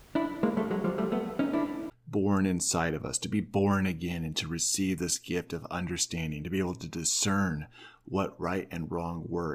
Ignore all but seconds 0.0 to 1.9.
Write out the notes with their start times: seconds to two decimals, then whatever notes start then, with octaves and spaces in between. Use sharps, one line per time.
0.15 D4 E4
0.43 G#3 A#3
0.57 G3 A3
0.70 F#3 G#3
0.84 F3 G3
0.98 G3 A3
1.12 A3 B3
1.39 C#4 D#4
1.53 D4 E4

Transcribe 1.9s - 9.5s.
born inside of us, to be born again and to receive this gift of understanding, to be able to discern what right and wrong were.